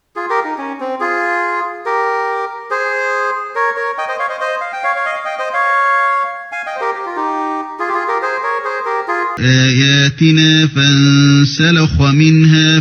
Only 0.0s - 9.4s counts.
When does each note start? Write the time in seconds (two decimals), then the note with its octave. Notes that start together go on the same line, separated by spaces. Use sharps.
0.16 F4 G#4
0.30 G4 A#4
0.44 D#4
0.58 C#4
0.80 C4
1.00 F4 G#4
1.86 G4 A#4
2.70 G#4 C5
3.55 A#4 C#5
3.76 A#4 C#5
3.98 D#5 G5
4.08 C5 D#5
4.19 C#5 F5
4.29 C5 D#5
4.40 C5 D#5
4.61 F5
4.73 G5
4.84 C#5 F5
4.96 C#5
5.05 D#5
5.15 F5
5.25 D#5 G5
5.39 C5 D#5
5.53 C#5 F5
6.52 F5 G#5
6.66 D#5 G5
6.76 C5
6.81 G4 A#4
6.95 G4
7.06 F4
7.16 D#4 G4
7.79 F4 G#4
7.88 G4
7.93 F4 G#4
8.08 G4 A#4
8.22 G#4 C5
8.43 A#4 C#5
8.64 G#4 C5
8.85 G4 A#4
9.08 F4 G#4